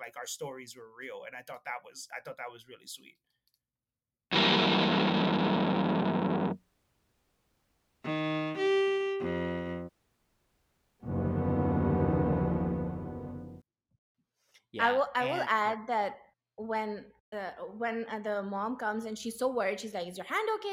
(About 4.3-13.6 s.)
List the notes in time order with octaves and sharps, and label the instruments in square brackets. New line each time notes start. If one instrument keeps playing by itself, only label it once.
[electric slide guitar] F#2 E3 G3 A#3
[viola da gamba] D#3
G4
F2
[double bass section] F#1 D#2 D3 F3 B3